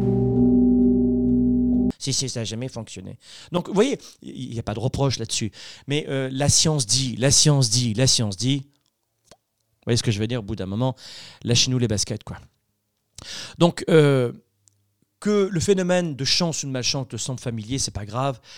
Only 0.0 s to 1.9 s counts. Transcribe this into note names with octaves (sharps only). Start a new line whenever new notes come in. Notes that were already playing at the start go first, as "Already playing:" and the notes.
Already playing: B1 B2 G3
B1
B2 G3
B1
B2 G3